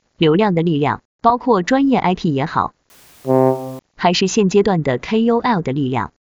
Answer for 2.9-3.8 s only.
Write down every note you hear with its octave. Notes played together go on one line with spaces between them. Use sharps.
C3